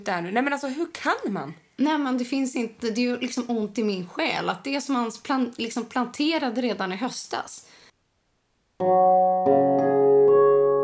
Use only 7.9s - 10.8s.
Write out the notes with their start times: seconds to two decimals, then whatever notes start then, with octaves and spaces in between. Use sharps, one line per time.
8.80 F#3
9.46 C#3
9.78 G#4
10.28 C#5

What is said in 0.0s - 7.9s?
det här nu. Nej men alltså hur kan man? Nej, men det finns inte. Det är ju liksom ont i min själ. Att det som man plan, liksom planterade redan i höstas,